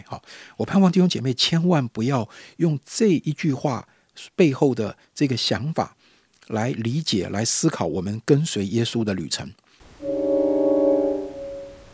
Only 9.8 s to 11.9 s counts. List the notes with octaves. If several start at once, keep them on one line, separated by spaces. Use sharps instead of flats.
C#3 D4 D#4 G4 C#5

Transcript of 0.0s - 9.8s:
好，我盼望弟兄姐妹千万不要用这一句话背后的这个想法来理解、来思考我们跟随耶稣的旅程。